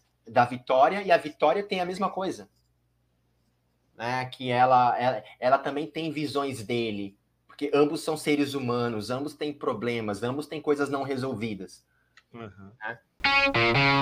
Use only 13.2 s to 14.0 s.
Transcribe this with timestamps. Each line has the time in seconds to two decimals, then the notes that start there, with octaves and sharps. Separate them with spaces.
13.26 C#4
13.56 A#2
13.76 C#3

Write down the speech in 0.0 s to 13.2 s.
da Vitória, e a Vitória tem a mesma coisa. Né? Que ela, ela, ela também tem visões dele, porque ambos são seres humanos, ambos têm problemas, ambos têm coisas não resolvidas. Uhum. Né?